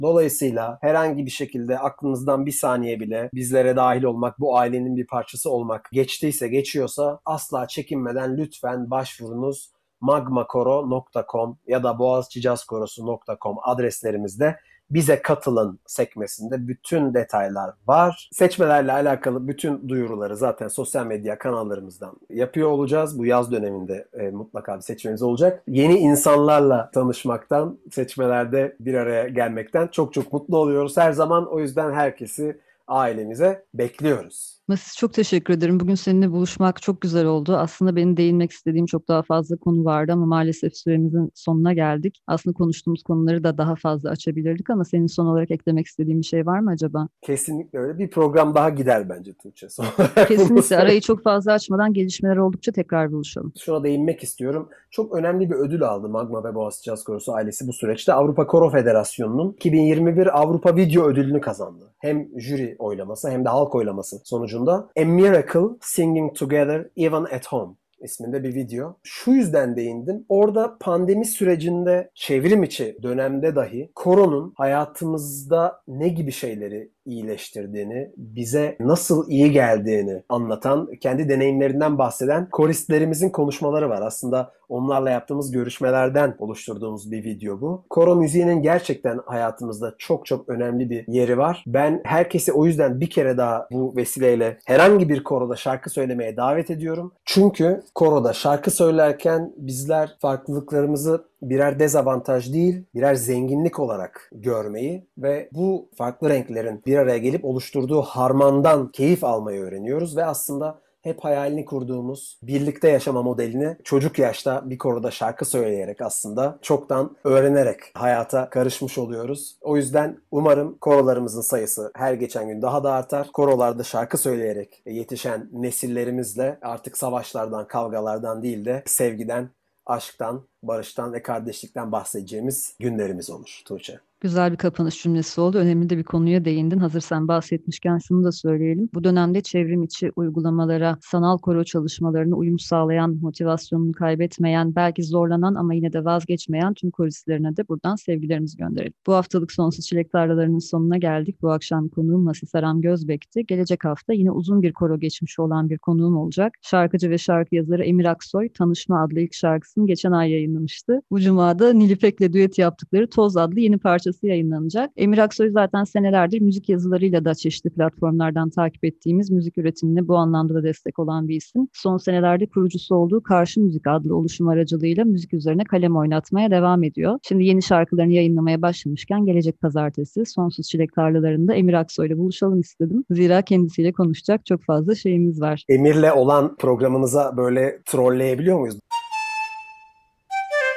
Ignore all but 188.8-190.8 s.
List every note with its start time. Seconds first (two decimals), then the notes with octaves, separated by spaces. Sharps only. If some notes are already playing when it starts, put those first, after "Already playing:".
188.91 A#5
189.11 A5
190.31 G5
190.51 D5
190.61 C5